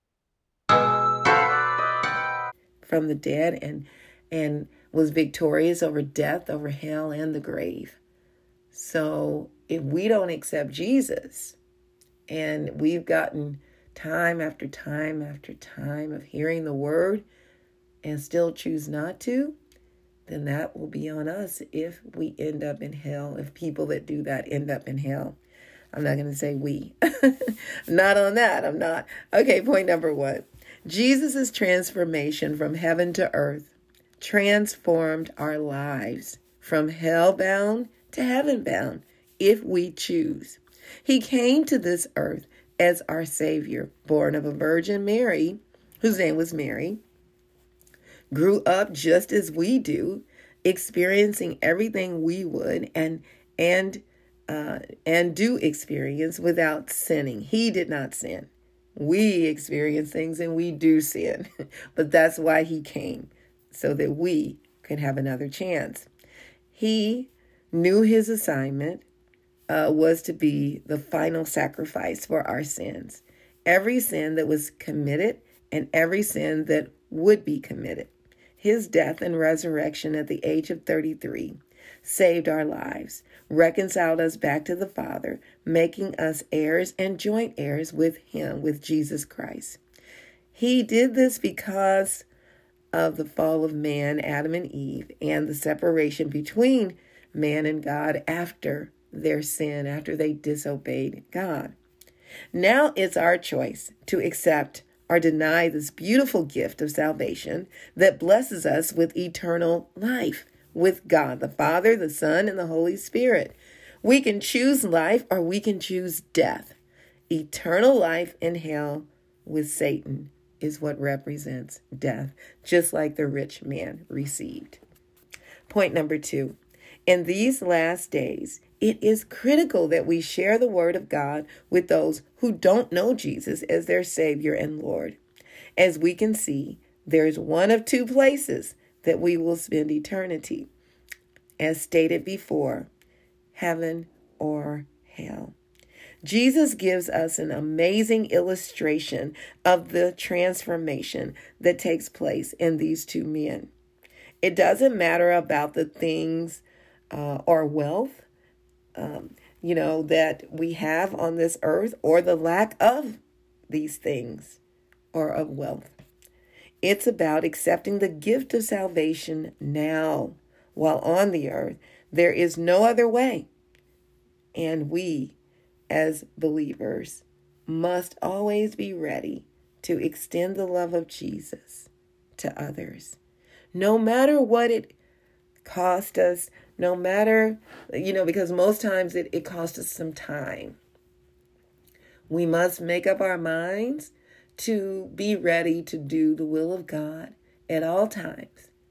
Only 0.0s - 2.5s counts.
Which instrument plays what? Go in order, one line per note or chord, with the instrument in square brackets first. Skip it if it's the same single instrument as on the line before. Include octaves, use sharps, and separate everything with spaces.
[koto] B2 G#3 [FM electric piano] E6
[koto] F#4 A4 [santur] B4 C5 F#5 [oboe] F5
[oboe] D5
[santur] D#5
[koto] F#5 [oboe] G5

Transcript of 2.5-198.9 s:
from the dead and and was victorious over death, over hell and the grave. So, if we don't accept Jesus and we've gotten time after time after time of hearing the word and still choose not to, then that will be on us if we end up in hell, if people that do that end up in hell. I'm not going to say we. not on that. I'm not. Okay, point number one Jesus' transformation from heaven to earth transformed our lives from hell bound to heaven bound if we choose. He came to this earth as our Savior, born of a Virgin Mary, whose name was Mary, grew up just as we do, experiencing everything we would, and and uh, and do experience without sinning. He did not sin. We experience things and we do sin, but that's why he came, so that we could have another chance. He knew his assignment uh, was to be the final sacrifice for our sins. Every sin that was committed and every sin that would be committed. His death and resurrection at the age of 33 saved our lives, reconciled us back to the Father, making us heirs and joint heirs with Him, with Jesus Christ. He did this because of the fall of man, Adam and Eve, and the separation between man and God after their sin, after they disobeyed God. Now it's our choice to accept or deny this beautiful gift of salvation that blesses us with eternal life with God, the Father, the Son, and the Holy Spirit. We can choose life or we can choose death. Eternal life in hell with Satan is what represents death, just like the rich man received. Point number two. In these last days, it is critical that we share the word of God with those who don't know Jesus as their Savior and Lord. As we can see, there is one of two places that we will spend eternity. As stated before, heaven or hell. Jesus gives us an amazing illustration of the transformation that takes place in these two men. It doesn't matter about the things uh, or wealth, um, you know, that we have on this earth or the lack of these things or of wealth. It's about accepting the gift of salvation now while on the earth. There is no other way. And we, as believers, must always be ready to extend the love of Jesus to others. No matter what it cost us, no matter, you know, because most times it, it costs us some time. We must make up our minds to be ready to do the will of God at all times,